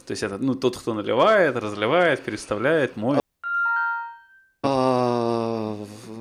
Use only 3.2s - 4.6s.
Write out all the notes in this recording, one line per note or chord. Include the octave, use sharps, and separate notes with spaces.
F6
F6
A#5
G6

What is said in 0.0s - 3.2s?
То есть это ну, тот, кто наливает, разливает, переставляет, моет.